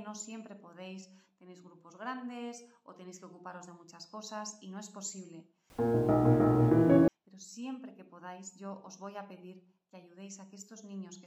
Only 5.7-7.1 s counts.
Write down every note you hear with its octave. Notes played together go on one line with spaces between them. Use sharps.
A#2
B1
B1
A#2
B1
A#2
E3
C#3 C#5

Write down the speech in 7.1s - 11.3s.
pero siempre que podáis yo os voy a pedir que ayudéis a que estos niños que